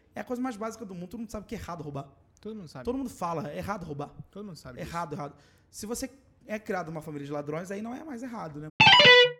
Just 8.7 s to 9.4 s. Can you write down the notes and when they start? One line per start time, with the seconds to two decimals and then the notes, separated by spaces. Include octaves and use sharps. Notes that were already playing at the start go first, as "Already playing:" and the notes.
8.81 A5
8.87 G5
8.93 B5
8.99 D5
9.06 B4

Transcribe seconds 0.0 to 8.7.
é a coisa mais básica do mundo. Todo mundo sabe que é errado roubar. Todo mundo sabe. Todo mundo fala, é errado roubar. Todo mundo sabe. disso. Errado, errado. Se você é criado numa família de ladrões, aí não é mais errado, né?